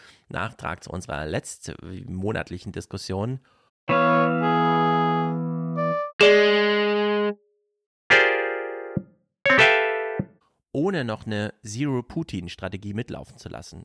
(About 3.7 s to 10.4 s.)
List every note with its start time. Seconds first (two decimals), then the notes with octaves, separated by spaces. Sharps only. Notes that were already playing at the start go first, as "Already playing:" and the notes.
3.89 E3 B3 C#5 F5
4.42 G#4
5.77 D5
6.21 G#3 G#4 D5
8.10 F4 G4 G#4 A#4 C5 D5
9.46 C4 C#5
9.58 G4 A4 B4 E5 F5 G5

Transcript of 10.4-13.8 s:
ohne noch eine Zero-Putin-Strategie mitlaufen zu lassen.